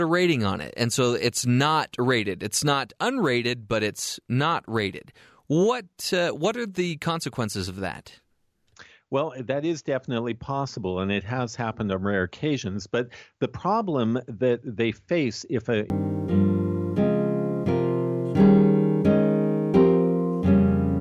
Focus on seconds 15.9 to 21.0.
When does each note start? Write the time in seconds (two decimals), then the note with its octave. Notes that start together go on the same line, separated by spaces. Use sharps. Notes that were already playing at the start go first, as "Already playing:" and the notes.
Already playing: G2 D#3 G3 C4
16.28 G2 F3 A#3
16.96 C#3 F3 G#3 C4
17.66 C3 F3 C4 F4 A#4
18.35 D#3 G3 C#4 G#4
19.05 D#3 G#3 C#4
19.74 F3 C4 G4 A#4
20.43 F2 C#3 G3 A#3 C#4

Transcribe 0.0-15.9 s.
a rating on it, and so it's not rated. It's not unrated, but it's not rated. What uh, what are the consequences of that? Well, that is definitely possible, and it has happened on rare occasions. But the problem that they face if a,